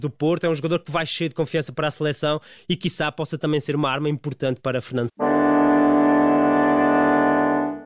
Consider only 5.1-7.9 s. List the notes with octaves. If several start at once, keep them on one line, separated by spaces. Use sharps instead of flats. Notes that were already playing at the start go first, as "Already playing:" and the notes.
D#2 D3 E3 G#3 B3 D4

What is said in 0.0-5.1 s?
do Porto. É um jogador que vai cheio de confiança para a seleção e quiçá possa também ser uma arma importante para Fernando